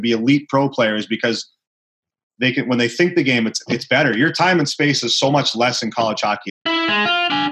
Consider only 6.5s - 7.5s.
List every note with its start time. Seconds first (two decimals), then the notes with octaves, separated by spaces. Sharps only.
6.66 E4
6.88 G#3
7.05 F4
7.30 D4 G#5